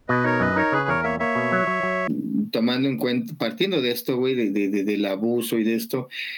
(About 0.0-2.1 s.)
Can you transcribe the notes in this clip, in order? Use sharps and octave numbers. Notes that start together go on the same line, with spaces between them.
B2 B4 D#5
D#4 A#4 C#5
F#2 B4 D#5
D#4 A#4 C#5
C#3 G#4 B4
E2 A#4 C#5
A#3 C#5 E5
A#3 C#5 E5
B2
F#3
F#3
F#3